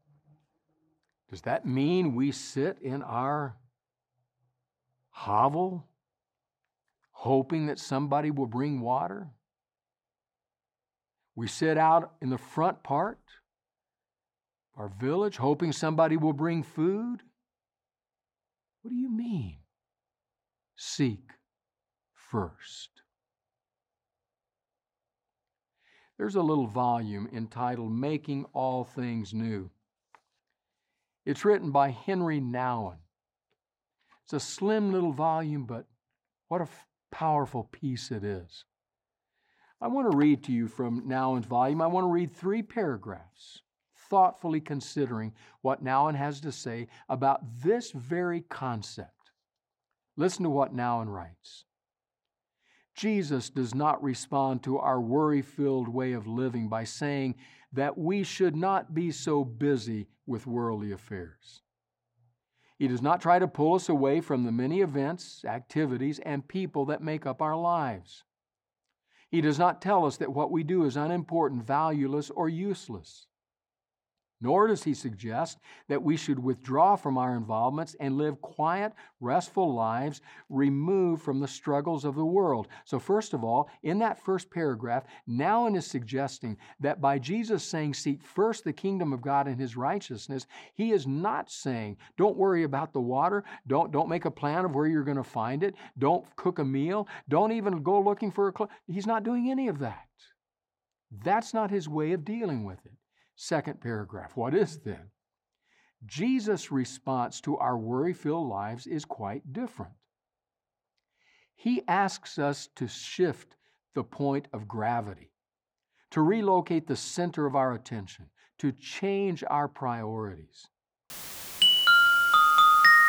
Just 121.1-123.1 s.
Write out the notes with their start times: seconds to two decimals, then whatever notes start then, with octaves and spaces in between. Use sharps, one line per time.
121.62 F#7
121.87 F6
122.34 D#6
122.58 D#6
122.85 A#6